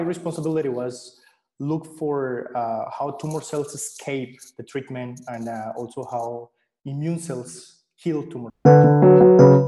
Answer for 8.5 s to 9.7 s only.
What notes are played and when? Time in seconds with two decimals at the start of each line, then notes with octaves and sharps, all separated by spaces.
8.65 D3 B4
8.84 D3
9.02 F#3
9.21 F#3
9.39 C#3 B4